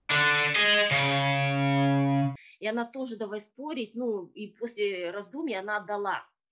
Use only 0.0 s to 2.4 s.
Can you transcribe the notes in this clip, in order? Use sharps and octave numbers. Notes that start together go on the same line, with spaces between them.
D3 D4
G#4 D#5
C#3